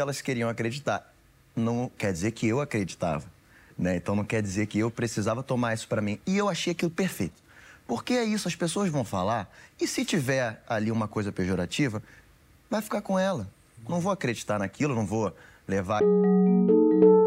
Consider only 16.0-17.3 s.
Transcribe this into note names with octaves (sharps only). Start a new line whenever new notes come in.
F#3 G#4
F#3
A#3
D#4 A4
F#3
A4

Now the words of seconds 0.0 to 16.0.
elas queriam acreditar não quer dizer que eu acreditava. Né? Então não quer dizer que eu precisava tomar isso para mim. E eu achei aquilo perfeito. Porque é isso, as pessoas vão falar, e se tiver ali uma coisa pejorativa, vai ficar com ela. Não vou acreditar naquilo, não vou levar